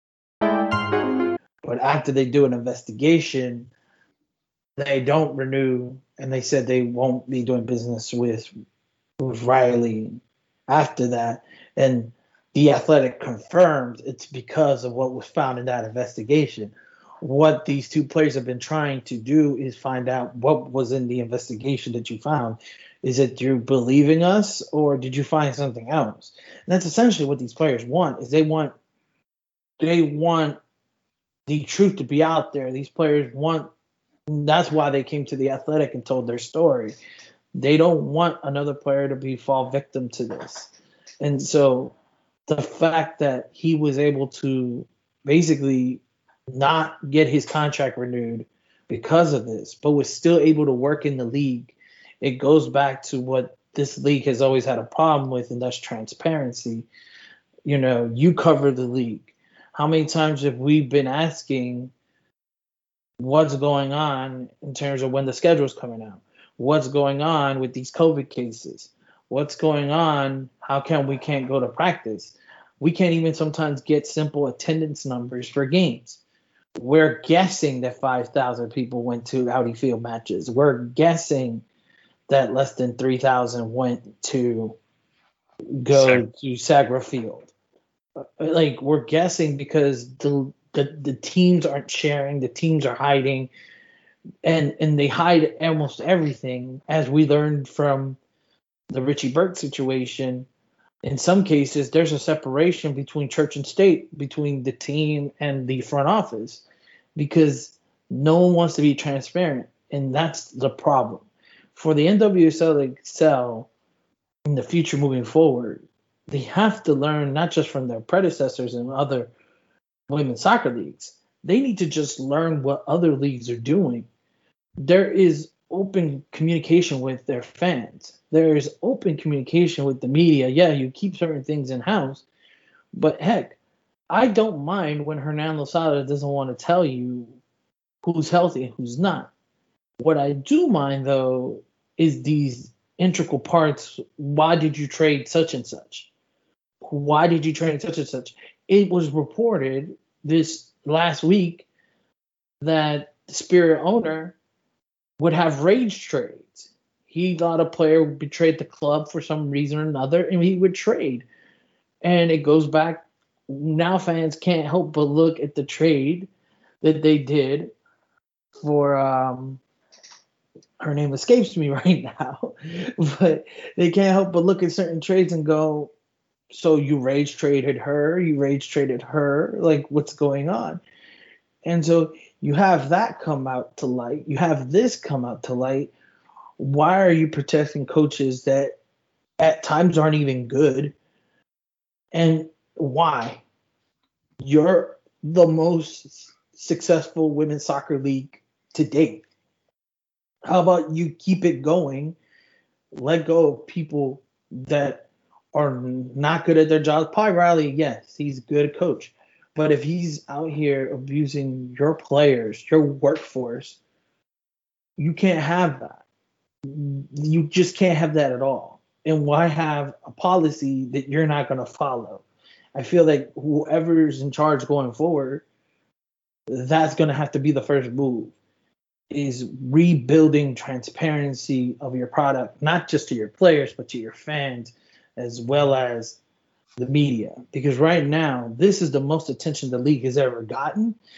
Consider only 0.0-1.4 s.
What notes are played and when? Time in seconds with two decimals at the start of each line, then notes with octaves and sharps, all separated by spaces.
0.41 G#3 A3 E4 A4 D5 G5
0.71 G#2 C6 F6
0.92 D#4 F#4 G#4 C#5 F#5
1.03 C4
1.20 F4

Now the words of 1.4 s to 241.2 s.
but after they do an investigation, they don't renew, and they said they won't be doing business with with Riley after that. And the Athletic confirmed it's because of what was found in that investigation what these two players have been trying to do is find out what was in the investigation that you found. Is it you believing us or did you find something else? And that's essentially what these players want is they want they want the truth to be out there. These players want that's why they came to the athletic and told their story. They don't want another player to be fall victim to this. And so the fact that he was able to basically not get his contract renewed because of this, but was still able to work in the league. It goes back to what this league has always had a problem with, and that's transparency. You know, you cover the league. How many times have we been asking what's going on in terms of when the schedule's coming out? What's going on with these COVID cases? What's going on? How come we can't go to practice? We can't even sometimes get simple attendance numbers for games we're guessing that 5,000 people went to Audi Field matches. We're guessing that less than 3,000 went to go Sag- to Segra Field. Uh, like we're guessing because the, the the teams aren't sharing, the teams are hiding, and and they hide almost everything. As we learned from the Richie Burke situation, in some cases there's a separation between church and state between the team and the front office because no one wants to be transparent and that's the problem. For the nwsl to excel in the future moving forward they have to learn not just from their predecessors and other women's soccer leagues they need to just learn what other leagues are doing. There is open communication with their fans there is open communication with the media. Yeah, you keep certain things in house, but heck, I don't mind when Hernan Losada doesn't want to tell you who's healthy and who's not. What I do mind though is these integral parts. Why did you trade such and such? Why did you trade such and such? It was reported this last week that the Spirit owner would have rage trades he thought a player betrayed the club for some reason or another, and he would trade. And it goes back. Now fans can't help but look at the trade that they did for um, her name escapes me right now, but they can't help but look at certain trades and go, so you rage traded her, you rage traded her, like what's going on? And so you have that come out to light, you have this come out to light, why are you protecting coaches that at times aren't even good? And why? You're the most successful women's soccer league to date. How about you keep it going? Let go of people that are not good at their jobs. Paul Riley, yes, he's a good coach. But if he's out here abusing your players, your workforce, you can't have that. You just can't have that at all. And why have a policy that you're not going to follow? I feel like whoever's in charge going forward, that's going to have to be the first move is rebuilding transparency of your product, not just to your players, but to your fans as well as the media. Because right now, this is the most attention the league has ever gotten,